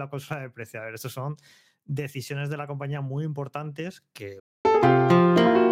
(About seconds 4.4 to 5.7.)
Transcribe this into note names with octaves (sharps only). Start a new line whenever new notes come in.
A4
G#4
C3 F4 G4
F3
A#3 E4
F4
F#4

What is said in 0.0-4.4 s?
la consola de precio. A ver, estos son decisiones de la compañía muy importantes que